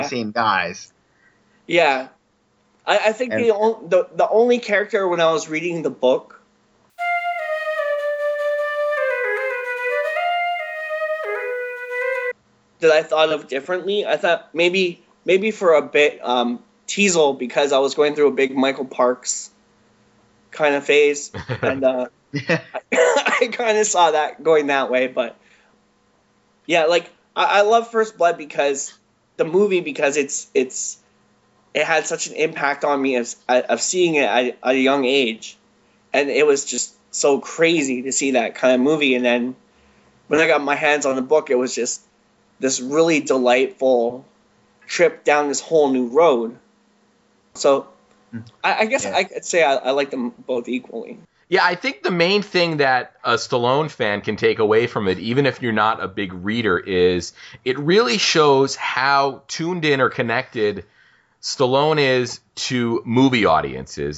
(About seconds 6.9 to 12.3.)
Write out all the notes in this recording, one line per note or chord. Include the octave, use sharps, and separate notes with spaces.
F5
D#5
D5
D5
D5
D5
D5
C5
B4
G#4
C5
B4
B4
B4
D5
D#5
F5
F5
D#5
G#4
B4
B4
B4
C5
B4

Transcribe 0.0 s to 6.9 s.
the same guys. Yeah, I, I think And- the, on, the the only character when I was reading the book